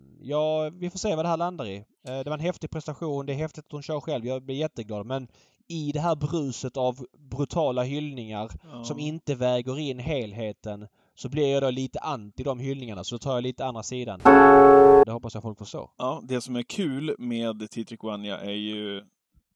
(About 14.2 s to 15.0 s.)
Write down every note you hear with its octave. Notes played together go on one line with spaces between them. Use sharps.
C#3 F#4 A4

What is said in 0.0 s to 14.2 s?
ja, vi får se vad det här landar i. Uh, det var en häftig prestation. Det är häftigt att hon kör själv. Jag blir jätteglad. Men i det här bruset av brutala hyllningar ja. som inte väger in helheten så blir jag då lite anti de hyllningarna. Så då tar jag lite andra sidan.